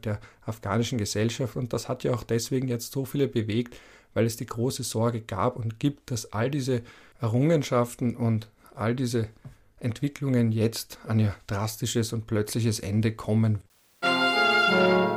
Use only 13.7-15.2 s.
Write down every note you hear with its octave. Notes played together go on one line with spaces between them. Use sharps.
C3 F3 F5
A#2 A3 G#4
A2 C#3 F#3 G#3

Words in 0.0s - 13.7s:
der afghanischen Gesellschaft. Und das hat ja auch deswegen jetzt so viele bewegt, weil es die große Sorge gab und gibt, dass all diese Errungenschaften und all diese Entwicklungen jetzt an ihr drastisches und plötzliches Ende kommen.